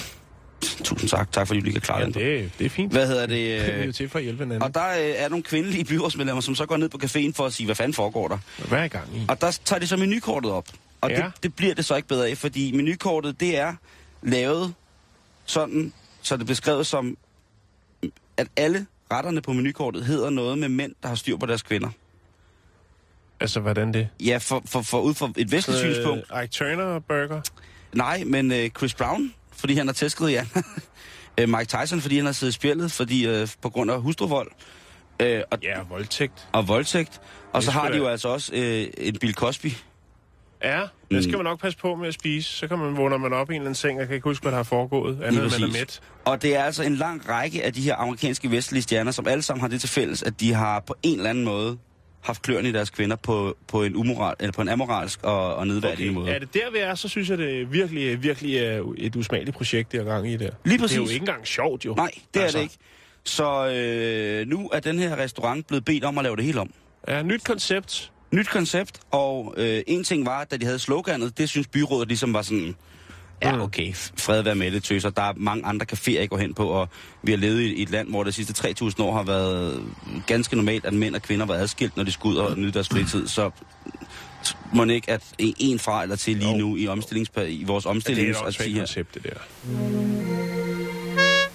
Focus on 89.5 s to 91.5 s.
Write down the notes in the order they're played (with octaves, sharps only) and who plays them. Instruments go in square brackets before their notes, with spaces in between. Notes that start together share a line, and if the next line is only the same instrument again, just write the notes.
[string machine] B2 G#3
F3 A#4 C7
[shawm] C#5